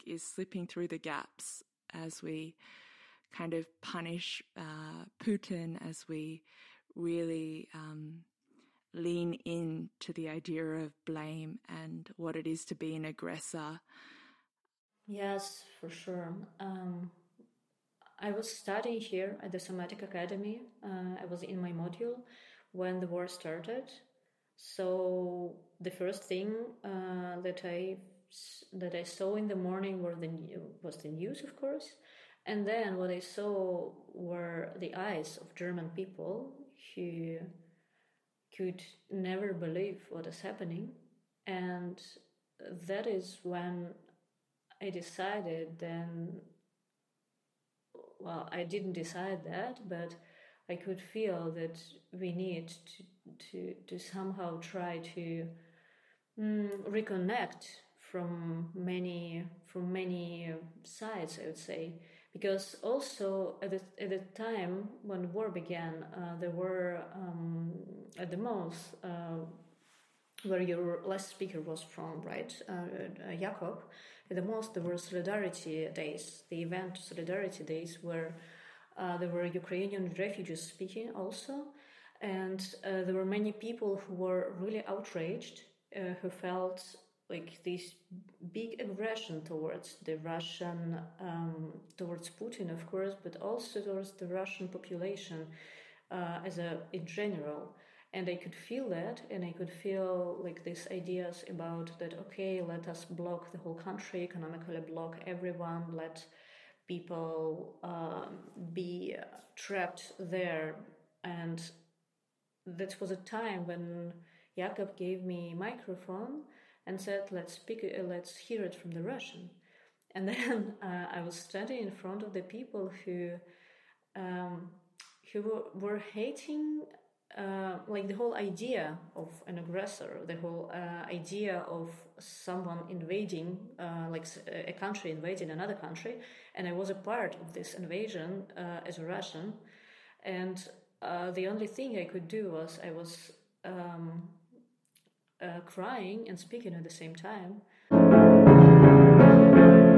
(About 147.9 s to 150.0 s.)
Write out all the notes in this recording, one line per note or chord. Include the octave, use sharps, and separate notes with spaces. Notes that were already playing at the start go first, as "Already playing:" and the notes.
Already playing: G#2 F3 A3 C#4 E4
G#2 F3 A3 C#4 E4
E2 C#3 E3 G3
E2 C#3 E3 G3
F3 A3 C#4
F3 A3 C#4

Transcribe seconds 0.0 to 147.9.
is slipping through the gaps as we kind of punish uh, Putin, as we really um, lean in to the idea of blame and what it is to be an aggressor. Yes, for sure. Um, I was studying here at the Somatic Academy. Uh, I was in my module when the war started. So the first thing uh, that I that I saw in the morning were the was the news, of course, and then what I saw were the eyes of German people who could never believe what is happening. And that is when I decided then, well, I didn't decide that, but I could feel that we need to, to, to somehow try to mm, reconnect from many from many sides, I would say, because also at the, at the time when war began, uh, there were um, at the most uh, where your last speaker was from, right, uh, uh, Jakob. At the most, there were solidarity days, the event solidarity days, where uh, there were Ukrainian refugees speaking also, and uh, there were many people who were really outraged, who felt like this big aggression towards the Russian, um, towards Putin, of course, but also towards the Russian population uh, as a in general. And I could feel that, and I could feel like these ideas about that. Okay, let us block the whole country, economically block everyone, let people um, be trapped there, and that was a time when Jakob gave me microphone and said, "Let's speak. Uh, let's hear it from the Russian." And then uh, I was standing in front of the people who um, who were, were hating uh, like the whole idea of an aggressor, the whole uh, idea of someone invading, uh, like a country invading another country, and I was a part of this invasion uh, as a Russian, and uh, the only thing I could do was I was um, uh, crying and speaking at the same time